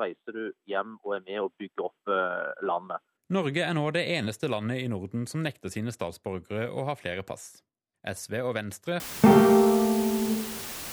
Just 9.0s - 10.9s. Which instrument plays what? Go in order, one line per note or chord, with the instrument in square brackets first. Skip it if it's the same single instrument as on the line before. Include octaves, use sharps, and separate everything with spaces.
[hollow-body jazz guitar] A3 A#3 G4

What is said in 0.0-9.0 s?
reiser du hjem og er med og bygger opp landet. Norge er nå det eneste landet i Norden som nekter sine statsborgere å ha flere pass. SV og Venstre